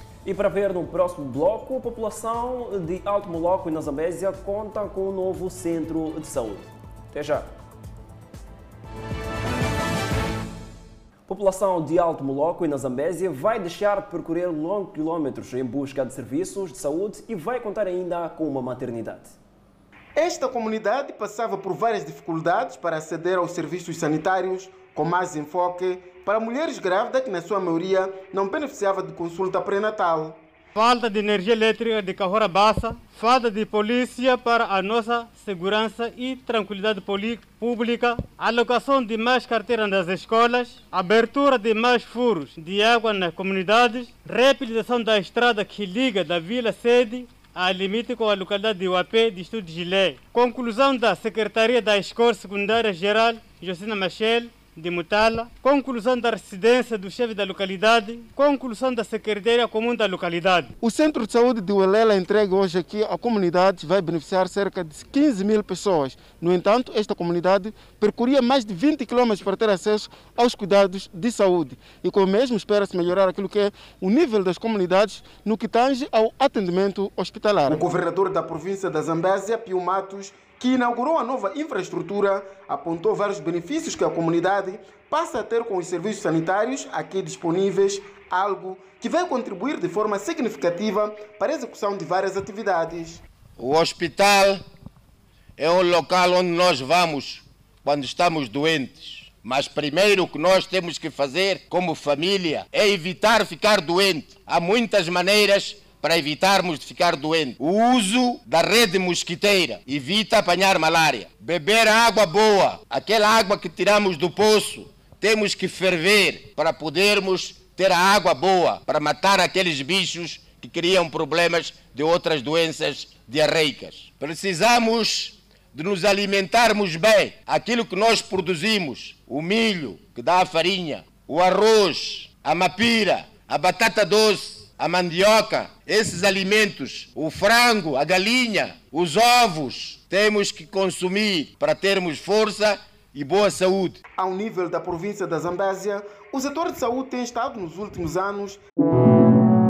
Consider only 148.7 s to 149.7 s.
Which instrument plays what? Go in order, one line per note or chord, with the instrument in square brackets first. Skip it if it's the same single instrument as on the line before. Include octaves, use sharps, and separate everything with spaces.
[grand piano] D3 [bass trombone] E3
[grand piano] B2
A2
A2
[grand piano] A2 [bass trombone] F#3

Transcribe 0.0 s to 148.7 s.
E para ver no próximo bloco, a população de Alto Moloco e na Zambésia conta com um novo centro de saúde. Até já! população de Alto Moloco e na Zambésia vai deixar de percorrer longos quilómetros em busca de serviços de saúde e vai contar ainda com uma maternidade. Esta comunidade passava por várias dificuldades para aceder aos serviços sanitários, com mais enfoque para mulheres grávidas que, na sua maioria, não beneficiavam de consulta pré-natal. Falta de energia elétrica de Cahora Bassa, falta de polícia para a nossa segurança e tranquilidade pública, alocação de mais carteiras nas escolas, abertura de mais furos de água nas comunidades, reabilitação da estrada que liga da vila sede a limite com a localidade de Uapé, distrito de Gilé. Conclusão da Secretaria da Escola Secundária Geral, Josina Machel, de Mutala, conclusão da residência do chefe da localidade, conclusão da Secretaria Comum da localidade. O Centro de Saúde de Uelela entrega hoje aqui à comunidade vai beneficiar cerca de 15 mil pessoas. No entanto, esta comunidade percorria mais de 20 quilômetros para ter acesso aos cuidados de saúde. E com o mesmo espera-se melhorar aquilo que é o nível das comunidades no que tange ao atendimento hospitalar. O governador da província da Zambésia, Pio Matos, que inaugurou a nova infraestrutura, apontou vários benefícios que a comunidade passa a ter com os serviços sanitários aqui disponíveis, algo que vai contribuir de forma significativa para a execução de várias atividades. O hospital é um local onde nós vamos quando estamos doentes. Mas primeiro o que nós temos que fazer como família é evitar ficar doente. Há muitas maneiras para evitarmos de ficar doentes. O uso da rede mosquiteira evita apanhar malária. Beber água boa, aquela água que tiramos do poço, temos que ferver para podermos ter a água boa, para matar aqueles bichos que criam problemas de outras doenças diarreicas. Precisamos de nos alimentarmos bem. Aquilo que nós produzimos, o milho, que dá a farinha, o arroz, a mapira, a batata doce, a mandioca, esses alimentos, o frango, a galinha, os ovos, temos que consumir para termos força e boa saúde. Ao nível da província da Zambésia, o setor de saúde tem estado nos últimos anos